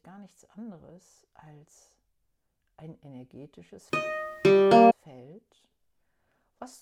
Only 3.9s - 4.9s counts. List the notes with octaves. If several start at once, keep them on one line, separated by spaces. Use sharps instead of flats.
D#5
G3
A#3